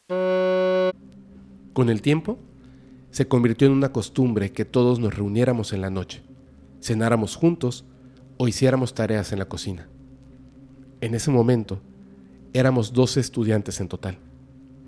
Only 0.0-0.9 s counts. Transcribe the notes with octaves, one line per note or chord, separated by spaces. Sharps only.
F#3